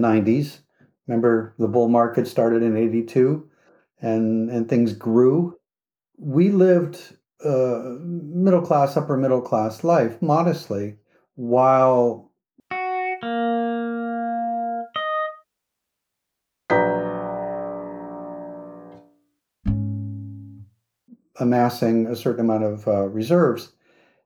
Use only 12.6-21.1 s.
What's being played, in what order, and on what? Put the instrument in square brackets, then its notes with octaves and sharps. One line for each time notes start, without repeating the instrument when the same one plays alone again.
[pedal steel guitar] F#4
A#3
D#5
[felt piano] A#1 F#3 B4 A#5 G6 B6
[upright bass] G#2 C#4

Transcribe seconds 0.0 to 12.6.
90s, Remember, the bull market started in 82 and, and things grew. We lived middle class, upper middle class life modestly while